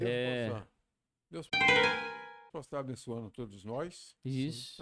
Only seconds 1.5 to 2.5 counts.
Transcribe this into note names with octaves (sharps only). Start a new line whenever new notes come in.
G5
C5
B4
A#4
G#5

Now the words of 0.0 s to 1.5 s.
Deus, É. possa, Deus